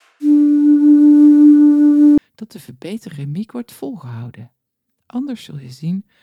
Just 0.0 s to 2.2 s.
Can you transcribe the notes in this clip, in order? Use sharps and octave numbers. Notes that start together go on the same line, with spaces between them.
D4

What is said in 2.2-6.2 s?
dat de verbetering wordt volgehouden. Anders zul je zien